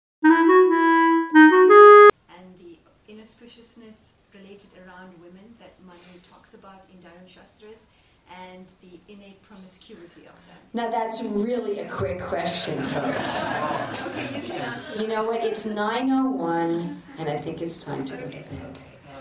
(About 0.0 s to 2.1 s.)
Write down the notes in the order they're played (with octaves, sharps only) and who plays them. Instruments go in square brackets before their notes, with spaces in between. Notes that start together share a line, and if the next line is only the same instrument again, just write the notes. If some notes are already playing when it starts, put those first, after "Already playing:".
[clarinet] D#4
E4
F#4
E4
D#4
F#4
G#4